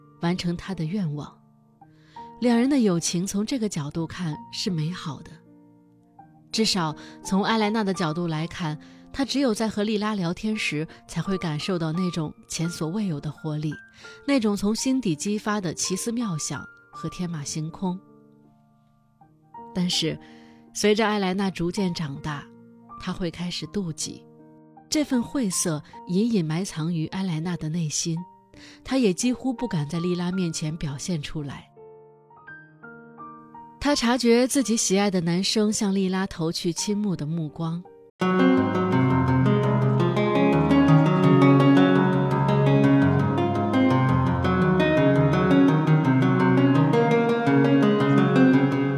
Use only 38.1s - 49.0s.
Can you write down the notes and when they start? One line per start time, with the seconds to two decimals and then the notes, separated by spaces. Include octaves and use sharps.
38.21 F#3
38.39 C4
38.57 G#2
38.75 F#3
38.92 C3
39.10 F2
39.28 C3
39.46 G#3
39.63 C2
39.82 C2
40.00 F3
40.16 G#3
40.35 C#4
40.53 D#2
40.71 C#4
40.88 D#3
41.06 F#3
41.24 C#3
41.42 C#4
41.60 C#4
41.77 F#3
41.95 C#2
42.13 C#2
42.31 C#2
42.48 G#3
42.66 C#4
42.84 C#3
43.02 F#2
43.19 G#2
43.38 F4
43.55 G#2
43.73 C4
43.90 C3
44.09 F2
44.26 F2
44.44 F#3
44.62 D#2
44.80 D#4
44.97 C#3
45.16 D#2
45.33 F#3
45.51 C#4
45.68 D#3
45.87 D#3
46.05 C3
46.22 F#3
46.40 C3
46.57 C#4
46.75 D#3
46.93 A#3
47.11 A#3
47.29 A#3
47.47 C#3
47.64 C#4
47.82 G#3
48.00 C#3
48.18 F#3
48.36 C4
48.53 C#3
48.72 C#3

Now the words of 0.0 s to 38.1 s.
完成她的愿望。两人的友情从这个角度看是美好的，至少从艾莱娜的角度来看，她只有在和莉拉聊天时，才会感受到那种前所未有的活力，那种从心底激发的奇思妙想和天马行空。但是，随着艾莱娜逐渐长大，她会开始妒忌，这份晦涩隐隐埋藏于艾莱娜的内心，她也几乎不敢在莉拉面前表现出来。他察觉自己喜爱的男生向莉拉投去倾慕的目光，